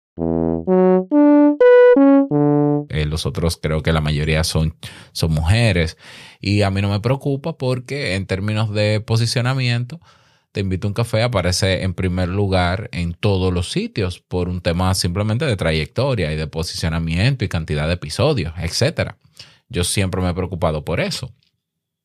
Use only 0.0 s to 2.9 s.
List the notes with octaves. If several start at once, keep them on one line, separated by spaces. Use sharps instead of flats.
E2
F#3
D4
B4
C#4
D3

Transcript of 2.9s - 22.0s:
Eh, los otros creo que la mayoría son, son mujeres. Y a mí no me preocupa porque en términos de posicionamiento, te invito a un café aparece en primer lugar en todos los sitios por un tema simplemente de trayectoria y de posicionamiento y cantidad de episodios, etcétera. Yo siempre me he preocupado por eso.